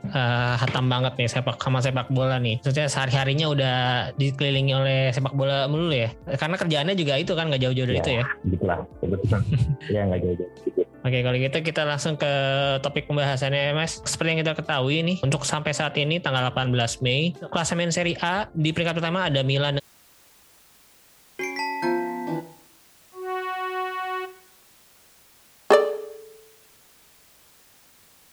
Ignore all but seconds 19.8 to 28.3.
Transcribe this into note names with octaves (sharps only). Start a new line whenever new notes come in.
C#4 F#4 C7 D7
A5 B6
F3 B3 A#5 G6
D#3 E3 D4
F#4
G#4 A4 D5